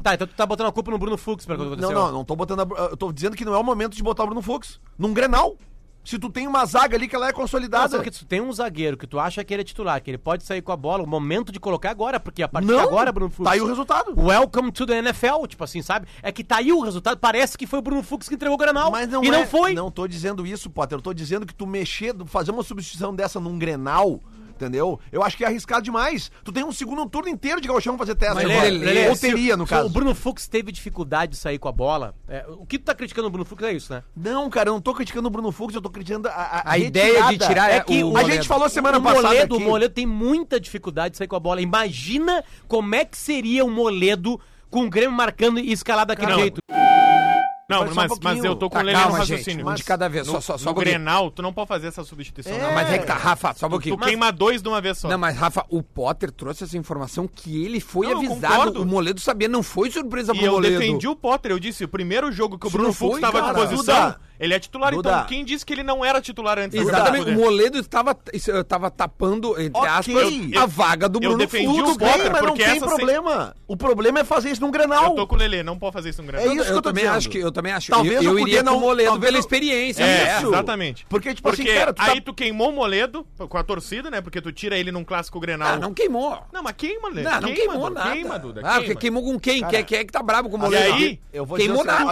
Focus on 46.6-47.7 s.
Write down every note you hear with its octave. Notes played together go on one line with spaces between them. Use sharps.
F#5 G5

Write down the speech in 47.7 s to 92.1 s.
não, só um mas, mas eu tô com Tá, o Lelê no calma, gente. raciocínio. Um de cada vez. No, Só, só, só no um. Grenal, tu não pode fazer essa substituição. É. Não, Mas é que tá, Rafa, só um pouquinho. Tu queima dois de uma vez só. Não, mas Rafa, o Potter trouxe essa informação que ele foi Não, eu avisado. concordo. O Moledo sabia, não foi surpresa E pro eu Moledo. defendi o Potter, eu disse, o primeiro jogo que o Bruno Fux estava à disposição, Duda. Ele é titular, Duda. então quem disse que ele não era titular antes? Exatamente, o Moledo estava, estava tapando, entre Ok. aspas, a vaga do Eu Bruno Fux. Tudo bem, mas não porque tem problema. O problema é fazer isso num Grenal. Eu tô com o Lelê, não pode fazer isso no É Grenal. isso que eu, eu tô também dizendo. acho que eu também acho. Talvez eu, eu iria com não- o Moledo talvez pela experiência. É, Isso. exatamente. Porque, tipo Porque assim, cara, tu tá- aí tu queimou o Moledo com a torcida, né? Porque tu tira ele num clássico Grenal. Ah, não queimou. Não, mas queima, né? Não, não queimou nada. Queima, Duda. ah, porque queimou com quem? quem, quem é que tá bravo com o E Moledo? aí, eu vou queimou assim, nada.